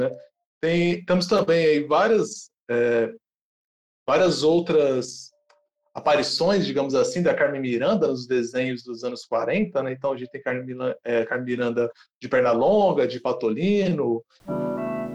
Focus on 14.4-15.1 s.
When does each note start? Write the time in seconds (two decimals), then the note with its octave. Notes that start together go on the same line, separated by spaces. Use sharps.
14.47 C#3 E3 G3 B3 D4 F#4
14.77 A3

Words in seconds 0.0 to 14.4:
Né? Tem, temos também aí várias, é, várias outras aparições, digamos assim, da Carmen Miranda nos desenhos dos anos 40, né? Então a gente tem Carmen, é, Carmen Miranda de Pernalonga, de Patolino,